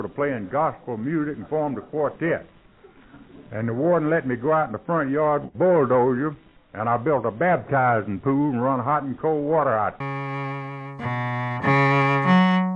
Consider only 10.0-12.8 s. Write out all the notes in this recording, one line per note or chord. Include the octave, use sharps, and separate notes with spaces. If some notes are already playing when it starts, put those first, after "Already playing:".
Already playing: C#3
B2
C#3
F#3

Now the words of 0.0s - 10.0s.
to playing gospel music and formed a quartet. And the warden let me go out in the front yard bulldozer, and I built a baptizing pool and run hot and cold water out